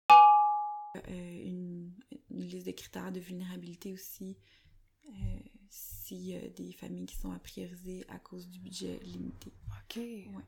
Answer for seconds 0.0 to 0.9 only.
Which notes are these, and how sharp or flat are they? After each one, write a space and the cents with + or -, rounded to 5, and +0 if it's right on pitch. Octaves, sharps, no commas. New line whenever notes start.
G#5 +10 D6 +0